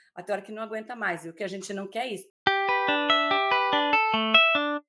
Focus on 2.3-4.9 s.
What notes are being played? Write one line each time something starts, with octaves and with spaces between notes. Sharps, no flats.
G4
B4
D4
E5
G4
B4
D4
A4
A3
E5
D4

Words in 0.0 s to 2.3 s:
até a hora que não aguenta mais. E o que a gente não quer é isso.